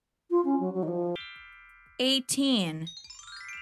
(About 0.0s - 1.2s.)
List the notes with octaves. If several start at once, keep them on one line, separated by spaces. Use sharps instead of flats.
F4
C#4
F#3
F#3
D#3
F3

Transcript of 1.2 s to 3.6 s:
18.